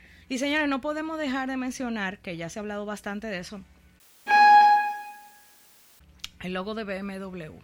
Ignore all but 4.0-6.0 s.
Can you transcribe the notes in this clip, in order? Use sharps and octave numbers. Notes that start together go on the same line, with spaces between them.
G#5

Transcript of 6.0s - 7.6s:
el logo de BMW.